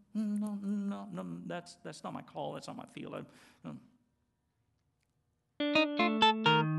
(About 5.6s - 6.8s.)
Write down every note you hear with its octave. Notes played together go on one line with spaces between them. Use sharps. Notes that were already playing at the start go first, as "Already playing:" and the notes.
Already playing: D4
D#4
A3 F4
A4
D#3 A#4